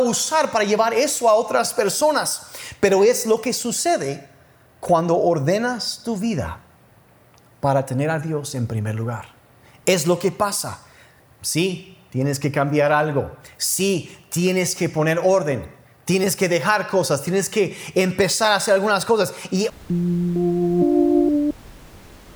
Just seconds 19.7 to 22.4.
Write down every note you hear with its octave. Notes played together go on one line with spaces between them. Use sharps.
F3
F4
D4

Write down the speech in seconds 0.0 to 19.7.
usar para llevar eso a otras personas. Pero es lo que sucede cuando ordenas tu vida para tener a Dios en primer lugar. Es lo que pasa. Sí, tienes que cambiar algo. Sí, tienes que poner orden Tienes que dejar cosas, tienes que empezar a hacer algunas cosas. Y